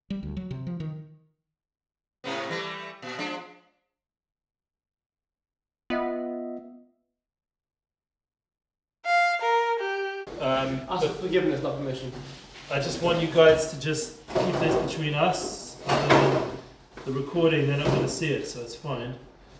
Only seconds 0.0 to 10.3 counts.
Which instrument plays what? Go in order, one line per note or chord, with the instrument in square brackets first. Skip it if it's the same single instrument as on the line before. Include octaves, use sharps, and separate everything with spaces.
[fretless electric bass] G3
D2
F#3
C3
F3
D#3
[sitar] G#2 C3 B3
E3 G3 A3
A#2
F3 G#3 D4
[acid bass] B3 [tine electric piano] F4 D#5 E5
[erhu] F5
A#4
G4